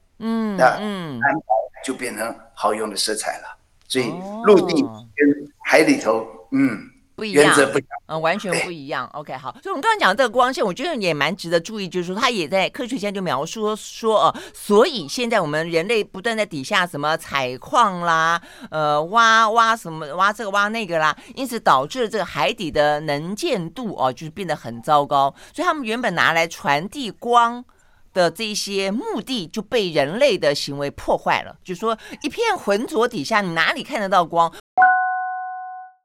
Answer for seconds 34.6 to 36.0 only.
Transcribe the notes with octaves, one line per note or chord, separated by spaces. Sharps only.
F#5 C6 F#6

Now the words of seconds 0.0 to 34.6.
嗯，那蓝白就变成好用的色彩了。所以陆地跟海里头，嗯。不一样，嗯，完全不一样。OK，好，所以我们刚刚讲的这个光线，我觉得也蛮值得注意，就是说，它也在科学家就描述说，呃，所以现在我们人类不断在底下什么采矿啦，呃，挖挖什么挖这个挖那个啦，因此导致了这个海底的能见度哦，就是变得很糟糕。所以他们原本拿来传递光。的这一些目的就被人类的行为破坏了，就说一片浑浊底下，你哪里看得到光？